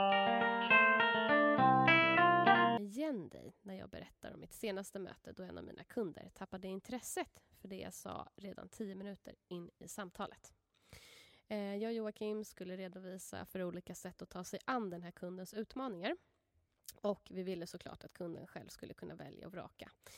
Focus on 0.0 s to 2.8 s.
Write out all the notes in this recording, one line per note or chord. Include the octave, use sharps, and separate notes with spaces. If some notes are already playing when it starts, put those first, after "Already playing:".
Already playing: G3
A#4
A#3
A#4
A3 C5
A#4
A3
D4
C2 C4
E4
C2
F4
A#3 G4
F4